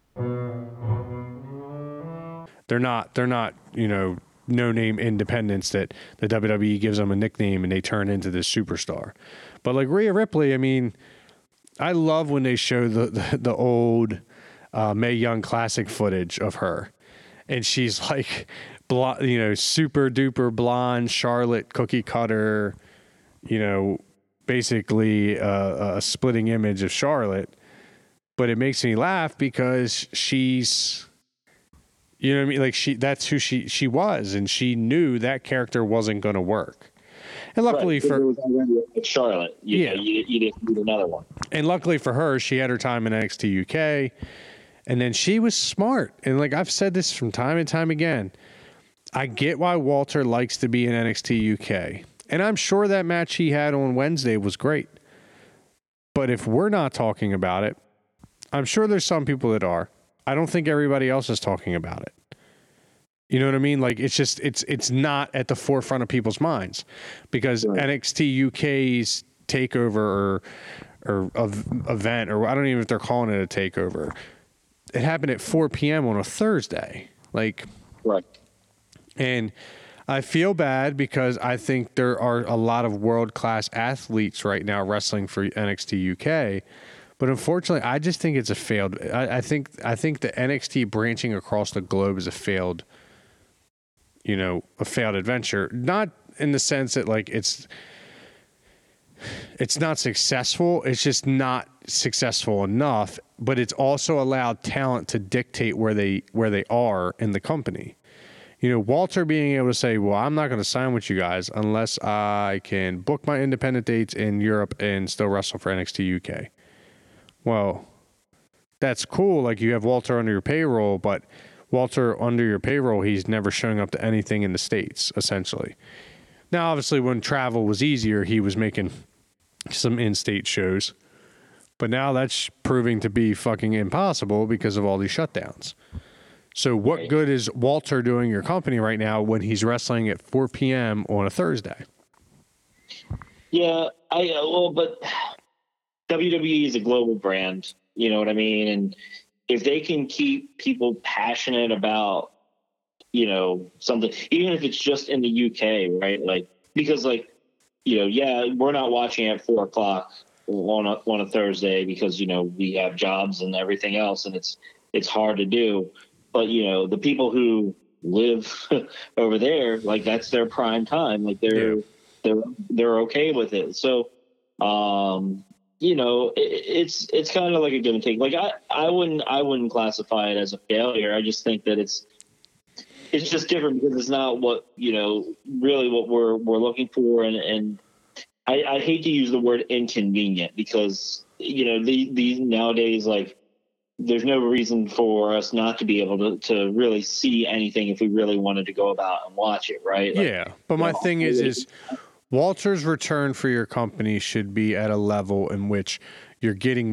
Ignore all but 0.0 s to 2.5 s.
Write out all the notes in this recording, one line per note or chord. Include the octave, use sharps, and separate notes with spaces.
B2
A#2
B2
B2
C#3
D3
E3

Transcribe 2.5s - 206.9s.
They're not. They're not. You know, no name independents that the WWE gives them a nickname and they turn into this superstar. But like Rhea Ripley, I mean, I love when they show the the, the old uh, Mae Young Classic footage of her, and she's like, you know, super duper blonde Charlotte cookie cutter you know, basically a, a splitting image of Charlotte. But it makes me laugh because she's you know what I mean? Like she that's who she she was and she knew that character wasn't going to work. And luckily right, for Charlotte, you, yeah, you, you, didn't need another one. And luckily for her, she had her time in NXT UK, and then she was smart. And like I've said this from time and time again, I get why Walter likes to be in NXT UK. And I'm sure that match he had on Wednesday was great. But if we're not talking about it, I'm sure there's some people that are. I don't think everybody else is talking about it. You know what I mean? Like it's just it's it's not at the forefront of people's minds because right. NXT UK's takeover or or of event or I don't even know if they're calling it a takeover. It happened at 4 p.m. on a Thursday. Like right. And I feel bad because I think there are a lot of world class athletes right now wrestling for NXT UK. But unfortunately, I just think it's a failed. I, I think I think the NXT branching across the globe is a failed, you know, a failed adventure. Not in the sense that like it's it's not successful. It's just not successful enough. But it's also allowed talent to dictate where they where they are in the company you know, Walter being able to say, well, I'm not going to sign with you guys unless I can book my independent dates in Europe and still wrestle for NXT UK. Well, that's cool. Like you have Walter under your payroll, but Walter under your payroll, he's never showing up to anything in the States, essentially. Now, obviously, when travel was easier, he was making some in state shows. But now that's proving to be fucking impossible because of all these shutdowns. So, what right. good is Walter doing your company right now when he's wrestling at 4 p.m. on a Thursday? Yeah, I uh, well, but WWE is a global brand. You know what I mean? And if they can keep people passionate about, you know, something, even if it's just in the UK, right? Like because, like, you know, yeah, we're not watching at four o'clock on a, on a Thursday because you know we have jobs and everything else, and it's it's hard to do but you know the people who live over there like that's their prime time. Like they're yeah. they're they're okay with it. So um you know it, it's it's kind of like a give and take. Like i i wouldn't i wouldn't classify it as a failure. I just think that it's it's just different because it's not what you know really what we're we're looking for. And and i i hate to use the word inconvenient because you know the these nowadays like there's no reason for us not to be able to, to really see anything if we really wanted to go about and watch it, right? Like, yeah, but my know, thing is, is Walter's return for your company should be at a level in which you're getting